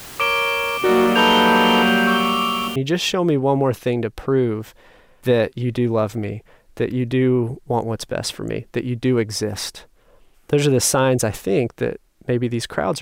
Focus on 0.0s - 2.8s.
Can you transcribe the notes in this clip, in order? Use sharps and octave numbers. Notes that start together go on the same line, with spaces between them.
A#4 C#5 D6 D7 G7
F#3 G3 A#3 D#4 F#4 A#4 D5
D#4 A4 B4 G6 F7 G7
C#6 D6 E6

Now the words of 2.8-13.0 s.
you just show me one more thing to prove that you do love me, that you do want what's best for me, that you do exist? Those are the signs I think that maybe these crowds